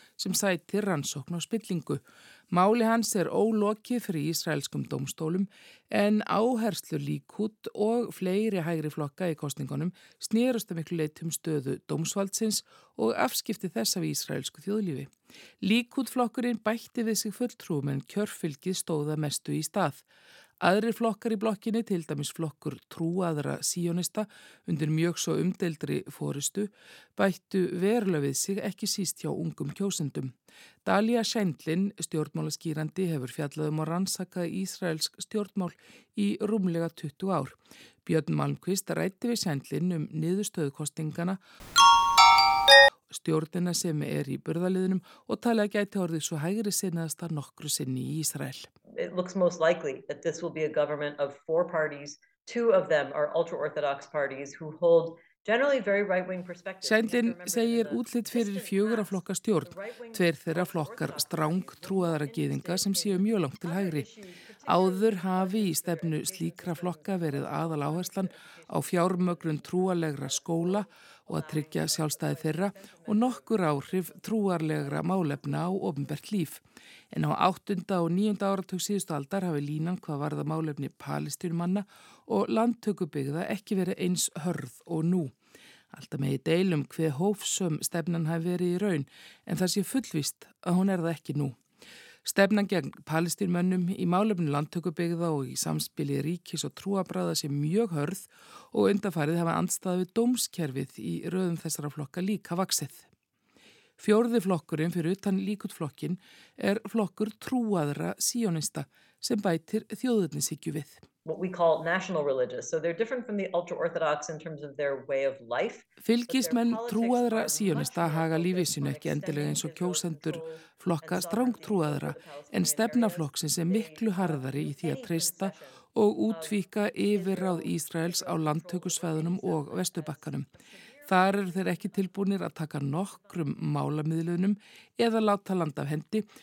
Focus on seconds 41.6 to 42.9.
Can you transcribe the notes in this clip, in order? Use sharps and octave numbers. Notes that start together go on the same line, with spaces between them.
A#5 C#6 F6
F#5 G5 A#5 D6 E6
G5
C#5 G#5 A#6